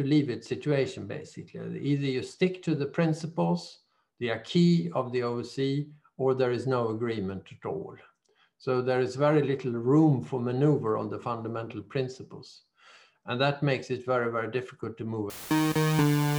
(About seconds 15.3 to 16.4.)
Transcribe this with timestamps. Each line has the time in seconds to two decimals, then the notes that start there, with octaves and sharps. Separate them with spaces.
15.51 D#3
15.75 D#3
15.99 D3